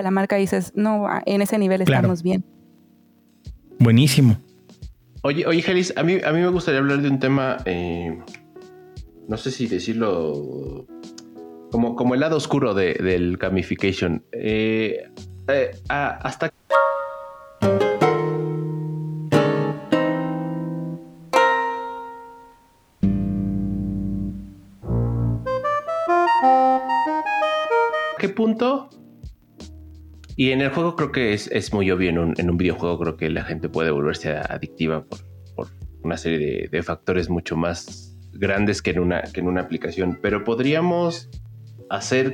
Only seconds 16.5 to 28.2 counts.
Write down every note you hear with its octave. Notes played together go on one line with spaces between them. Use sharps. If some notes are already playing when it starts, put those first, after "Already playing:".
C#5 D#5 A#5 C#6 D#6 F6
G#2 G3
G#4 C5
D#3 F4 A4 A#4 F#5 C6
D3 D#3 G#3 C4 C#4 A4
E3 C4 D#4
C4 A#4
A1 G2 G3
A#1
C5
D5
E5
F4
A#5
C4
A#5
D#4
G#5
D#5
A#4
D#5